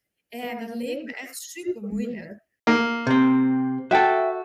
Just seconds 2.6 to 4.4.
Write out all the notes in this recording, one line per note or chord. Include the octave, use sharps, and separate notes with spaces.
A#3
C3 C4
F#4 A4 E5 G5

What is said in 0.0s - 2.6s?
En dat leek me echt super moeilijk